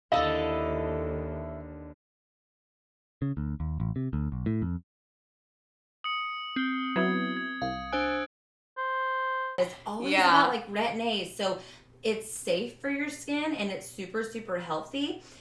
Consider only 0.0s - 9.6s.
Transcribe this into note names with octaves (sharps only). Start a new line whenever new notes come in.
D#2 D3 E4 A4 D#5 F5
C#3
D2
D#2
A1
C3
D2
B1
A2
F2
D#6 C#7
C4 G7
F#3 B3 E4 G#6
G#6
C2 F5
D4 C5 G#5 E6 F#6 D7
C5